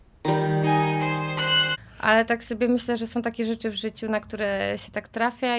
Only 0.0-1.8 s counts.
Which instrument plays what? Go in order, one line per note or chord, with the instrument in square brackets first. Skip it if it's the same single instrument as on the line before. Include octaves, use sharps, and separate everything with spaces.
[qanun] D#3 G3
[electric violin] D#4 G#5
C5
C5 F#6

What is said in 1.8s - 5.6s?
Ale tak sobie myślę, że są takie rzeczy w życiu, na które się tak trafia